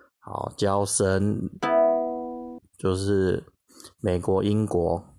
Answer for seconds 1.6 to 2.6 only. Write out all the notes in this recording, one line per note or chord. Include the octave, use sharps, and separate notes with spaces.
B3 E4